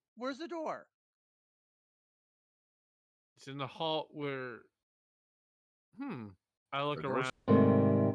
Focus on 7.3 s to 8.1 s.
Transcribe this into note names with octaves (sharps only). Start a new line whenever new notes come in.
G#2 C3 D#3 G3 A3